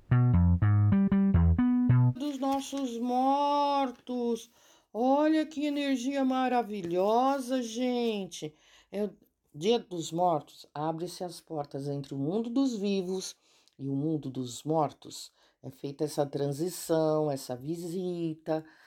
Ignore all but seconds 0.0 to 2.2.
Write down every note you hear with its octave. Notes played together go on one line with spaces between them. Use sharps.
B2
F2
G#2
G3
G3
E2
B3
B2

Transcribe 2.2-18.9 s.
dos nossos mortos. Olha que energia maravilhosa, gente! É Dia dos Mortos. Abre-se as portas entre o mundo dos vivos e o mundo dos mortos. É feita essa transição, essa visita,